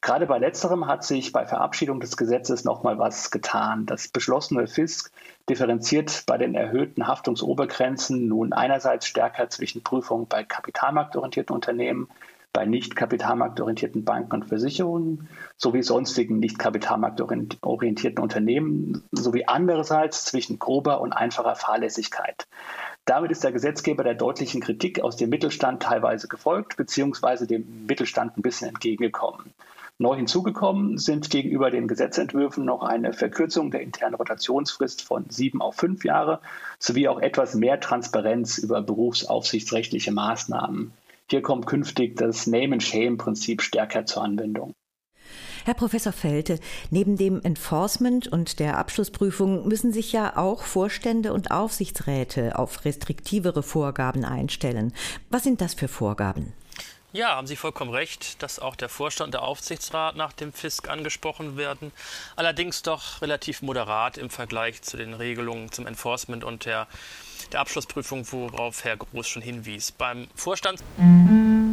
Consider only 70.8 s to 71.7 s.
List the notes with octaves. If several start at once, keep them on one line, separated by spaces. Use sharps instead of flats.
F3
A3